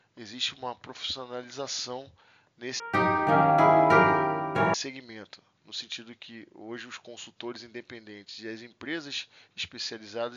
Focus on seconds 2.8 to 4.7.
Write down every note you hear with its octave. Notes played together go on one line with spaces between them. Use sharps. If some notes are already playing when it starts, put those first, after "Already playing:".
Already playing: A#4
D#4 G4
D#3 A#3 C#4
E4 G#4
G4 A#4
E3 G3 A#4 C#5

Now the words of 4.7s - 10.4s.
segmento, no sentido que hoje os consultores independentes e as empresas especializadas